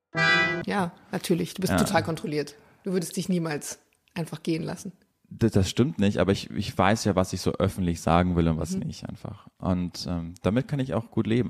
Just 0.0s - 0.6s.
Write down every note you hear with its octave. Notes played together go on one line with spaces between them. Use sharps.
E3 E4 G4 B4
F3
F3